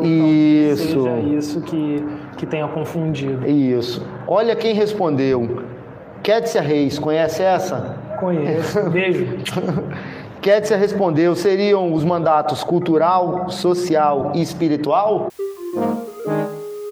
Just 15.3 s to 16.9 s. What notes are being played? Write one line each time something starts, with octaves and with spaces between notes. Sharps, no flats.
G4
F4
G#2 F3 A#3 F4
A#4
G#4
A#4
D#3 G#3 D4 G#4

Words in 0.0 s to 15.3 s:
Isso. Então, seja isso que, que tenha confundido. Isso. Olha quem respondeu. Kétia Reis, conhece essa? Conheço. Beijo. Kétia respondeu: seriam os mandatos cultural, social e espiritual?